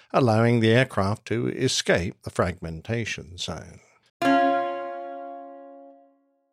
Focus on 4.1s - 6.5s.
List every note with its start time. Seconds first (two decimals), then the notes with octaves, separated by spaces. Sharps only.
4.22 C#4 F4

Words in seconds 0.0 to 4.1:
allowing the aircraft to escape the fragmentation zone.